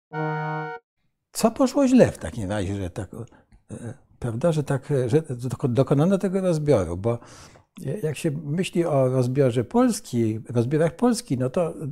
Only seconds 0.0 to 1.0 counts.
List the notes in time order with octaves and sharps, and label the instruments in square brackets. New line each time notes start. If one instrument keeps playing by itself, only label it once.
[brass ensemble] D#3 [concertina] A#4 F#5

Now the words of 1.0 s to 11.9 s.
co poszło źle w takim razie, że tak, e, prawda, że tak, że dokonano tego rozbioru, bo jak się myśli o rozbiorze Polski, rozbiorach Polski, no to